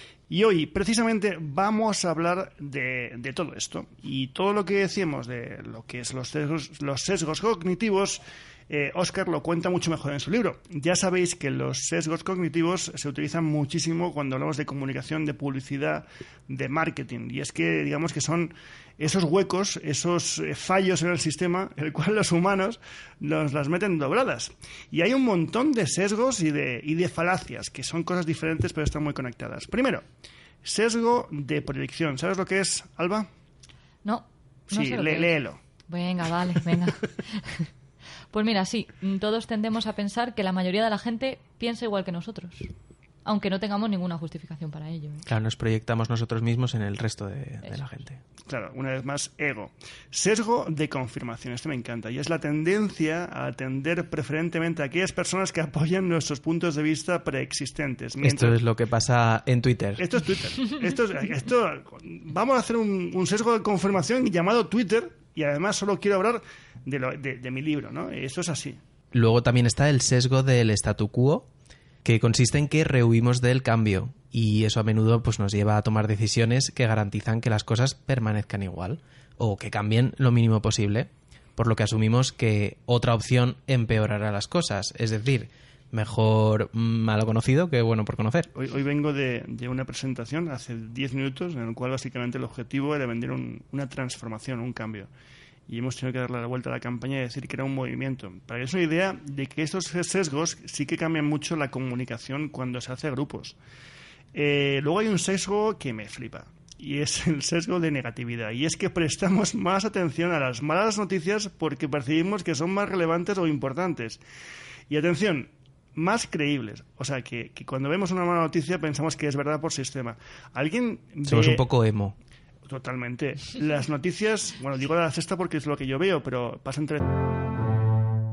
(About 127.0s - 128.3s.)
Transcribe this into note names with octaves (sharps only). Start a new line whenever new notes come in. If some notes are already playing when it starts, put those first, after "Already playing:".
Already playing: F2 C3 A3
A2